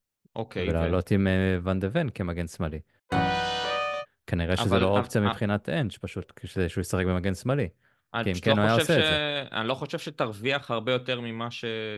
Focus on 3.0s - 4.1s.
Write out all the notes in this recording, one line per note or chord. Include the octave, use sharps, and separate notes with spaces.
A1 F#2 G3 D#4 B4 F#5
D5 D#5